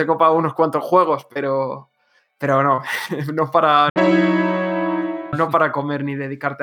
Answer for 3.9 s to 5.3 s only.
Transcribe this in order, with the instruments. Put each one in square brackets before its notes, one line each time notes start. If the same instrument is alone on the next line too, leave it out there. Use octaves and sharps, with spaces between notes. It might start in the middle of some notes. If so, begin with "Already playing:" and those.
[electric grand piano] F#3 D#4 E4 C#5 E5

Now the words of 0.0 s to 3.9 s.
he copado unos cuantos juegos, pero, pero no, no para,